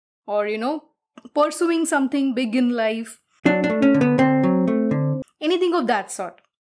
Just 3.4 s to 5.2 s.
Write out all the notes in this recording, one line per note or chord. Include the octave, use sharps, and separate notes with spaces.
F#3 D4
D4
A3
C#4
D3
B3
D3 C4
F#3
A3
D3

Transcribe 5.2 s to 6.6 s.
anything of that sort.